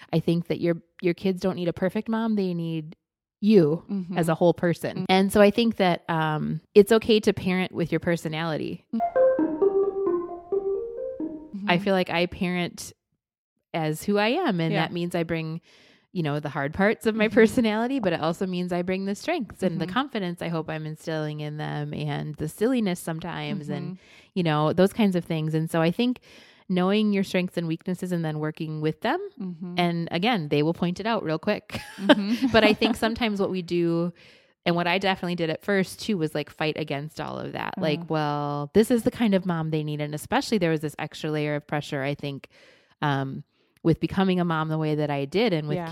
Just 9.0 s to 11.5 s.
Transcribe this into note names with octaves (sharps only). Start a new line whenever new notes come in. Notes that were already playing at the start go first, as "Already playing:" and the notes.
Already playing: F5
C5
D#4
G4
G4
F4
F5
G4
A#4
C5
D#4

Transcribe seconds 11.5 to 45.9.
I feel like I parent as who I am, and Yeah. that means I bring. You know, the hard parts of my Mhm. personality, but it also means I bring the strengths and the Mhm. confidence I hope I'm instilling in them and the silliness sometimes and, Mhm. you know, those kinds of things. And so I think knowing your strengths and weaknesses and then working with them Mhm. and again, they will point it out real quick. Mhm. but I think sometimes what we do and what I definitely did at first too was like fight against all of that. Uh-huh. Like, well, this is the kind of mom they need. And especially there was this extra layer of pressure, I think, um, with becoming a mom the way that I did and with Yeah.